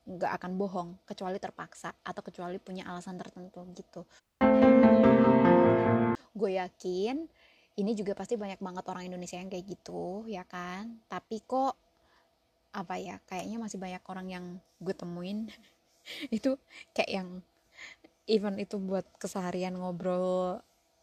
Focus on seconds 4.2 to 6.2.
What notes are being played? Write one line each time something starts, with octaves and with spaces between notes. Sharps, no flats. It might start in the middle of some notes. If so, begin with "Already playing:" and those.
A3 C4
A#3 C4
A3 C4
C3 A#3
C3
F3
A#2
A#2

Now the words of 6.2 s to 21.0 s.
Gue yakin ini juga pasti banyak banget orang Indonesia yang kayak gitu ya kan? Tapi kok apa ya kayaknya masih banyak orang yang gue temuin itu kayak yang even itu buat keseharian ngobrol